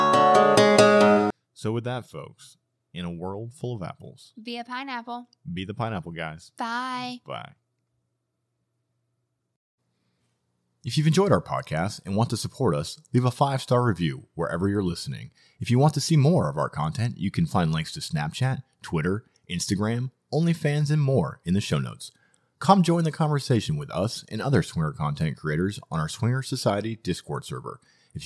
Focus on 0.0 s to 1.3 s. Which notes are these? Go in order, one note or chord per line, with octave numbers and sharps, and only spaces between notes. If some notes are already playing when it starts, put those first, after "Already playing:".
Already playing: D2 C#5
D3
G#3
G#3
G#3
G#2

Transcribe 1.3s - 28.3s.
So with that, folks, in a world full of apples, Be a pineapple. be the pineapple guys. Bye. Bye. If you've enjoyed our podcast and want to support us, leave a five star review wherever you're listening. If you want to see more of our content, you can find links to Snapchat, Twitter, Instagram, OnlyFans, and more in the show notes. Come join the conversation with us and other swinger content creators on our Swinger Society Discord server. If